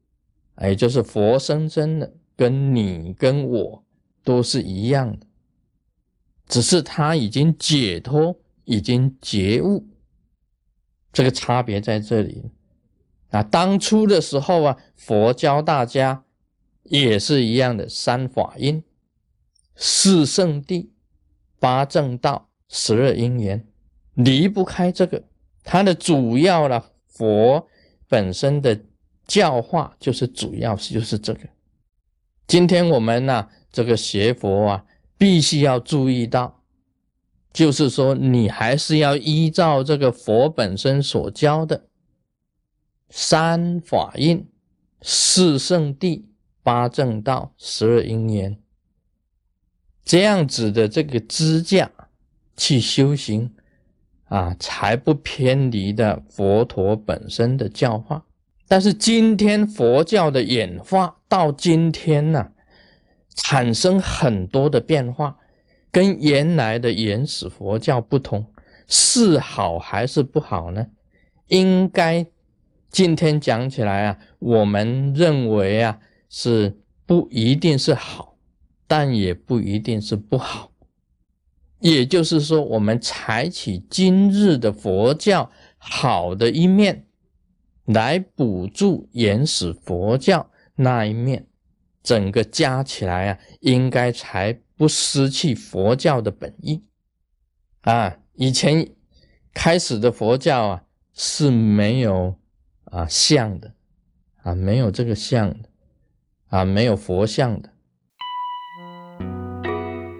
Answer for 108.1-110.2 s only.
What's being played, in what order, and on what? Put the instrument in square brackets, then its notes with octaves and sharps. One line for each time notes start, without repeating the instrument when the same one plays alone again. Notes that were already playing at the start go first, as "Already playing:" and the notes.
[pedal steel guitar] B5
[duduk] F3
[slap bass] F#2 [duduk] B3
[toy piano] F4 G#4 [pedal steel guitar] E5 F#5 D#6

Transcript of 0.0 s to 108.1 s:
也就是佛生生的，跟你跟我都是一样的，只是他已经解脱，已经觉悟，这个差别在这里。啊，当初的时候啊，佛教大家也是一样的，三法印、四圣谛、八正道、十二因缘。离不开这个，它的主要呢，佛本身的教化就是主要就是这个。今天我们呢，这个学佛啊，必须要注意到，就是说你还是要依照这个佛本身所教的三法印、四圣谛、八正道、十二因缘这样子的这个支架去修行。啊，才不偏离的佛陀本身的教化。但是今天佛教的演化到今天呢，产生很多的变化，跟原来的原始佛教不同，是好还是不好呢？应该今天讲起来啊，我们认为啊，是不一定是好，但也不一定是不好。也就是说，我们采取今日的佛教好的一面，来补助原始佛教那一面，整个加起来啊，应该才不失去佛教的本意啊。以前开始的佛教啊是没有啊像的啊，没有这个像的啊，没有佛像的，